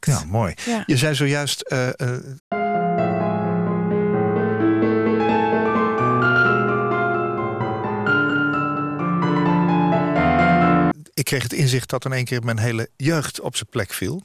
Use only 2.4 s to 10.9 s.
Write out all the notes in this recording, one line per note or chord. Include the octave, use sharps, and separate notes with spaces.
G#3 F5
F3 F5
A2 E5
G#3 G#5
F3
G#3
G#3
A2
A3
E4
A3
A3
G#5
A3 A5
A3
D6
A3 C6
B2 D6
F4 F6
F6
G#3 E6
F4 D6
F4 C6
F4 E6
A2 C6
A2 B5
G#3 A5
D3 F6
D3 F6
D3 E6
D3 E6
F3 D6
D3 B5
B5
F3 A5
D3 G#5
D3 E5
E2 F5
F3 F5
D3 E6